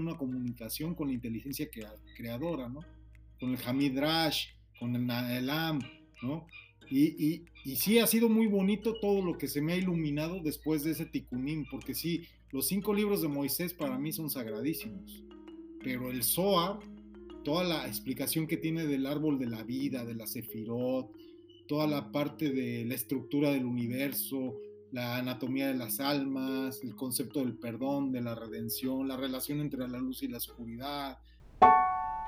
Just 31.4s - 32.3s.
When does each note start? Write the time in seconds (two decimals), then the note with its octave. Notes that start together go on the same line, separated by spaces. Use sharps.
31.62 F#5 A5 C#6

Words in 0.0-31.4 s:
una comunicación con la inteligencia creadora, ¿no? Con el Hamid Rash, con el Naelam, ¿no? Y, y, y, sí ha sido muy bonito todo lo que se me ha iluminado después de ese Tikkunim, porque sí, los cinco libros de Moisés para mí son sagradísimos, pero el Zohar, toda la explicación que tiene del árbol de la vida, de la Sefirot, toda la parte de la estructura del universo, la anatomía de las almas, el concepto del perdón, de la redención, la relación entre la luz y la oscuridad,